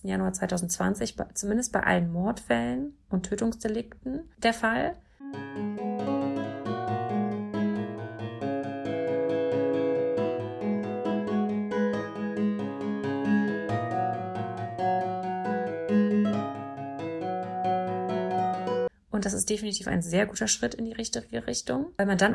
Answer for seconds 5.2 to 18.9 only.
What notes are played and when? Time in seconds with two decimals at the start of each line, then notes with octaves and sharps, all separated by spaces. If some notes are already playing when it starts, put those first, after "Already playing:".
Already playing: C#4
5.33 C#3
5.56 G#3
5.77 G#3 B3
5.99 C#3
6.07 C#4
6.21 C#3
6.36 E4
6.44 C#3
6.65 A#2 F#4
6.88 A#2
7.09 G#3
7.31 G#3
7.54 G#3 E4
7.76 A#2
7.98 A#2
8.19 A#2
8.41 C#3
8.63 C#3
8.85 E3
9.07 C#3
9.29 E3
9.52 C#3
9.73 E3
9.95 C#3
10.17 B2 E4
10.40 B2
10.61 G#3
10.83 B2
11.05 G#3 E4
11.27 G#3 F#4
11.49 G#3
11.71 G#3 B4
11.93 E3 D#5
12.15 G#3
12.37 G#3
12.59 C#3
12.81 G#3
13.04 C#3
13.25 G#3
13.48 E3
13.69 A#2 D#5
13.91 F#3
14.13 F#3
14.35 A#2
14.57 A#2
14.78 F#3
15.01 F#3
15.23 F#3
15.44 G#3 B4
15.67 E3
15.89 G#3
16.11 G#3
16.25 E5
16.33 C#3 D#5
16.55 C#3
16.77 C#3
16.99 E3
17.21 F#3
17.43 B2
17.64 F#3
17.87 B2
18.09 F#3 E5
18.31 F#3
18.38 D#5
18.53 F#3
18.67 B4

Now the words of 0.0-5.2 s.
Januar 2020 zumindest bei allen Mordfällen und Tötungsdelikten der Fall.